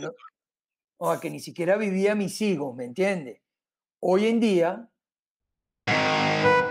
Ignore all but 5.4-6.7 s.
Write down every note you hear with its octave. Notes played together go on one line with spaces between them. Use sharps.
G#2 D#3
B4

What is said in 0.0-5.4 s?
no, ojo, que ni siquiera vivía mis hijos, ¿me entiendes? Hoy en día,